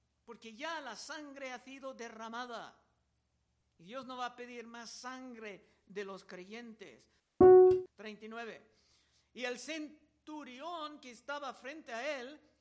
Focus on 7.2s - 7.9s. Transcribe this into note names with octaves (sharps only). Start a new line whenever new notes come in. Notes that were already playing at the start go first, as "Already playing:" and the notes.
F#4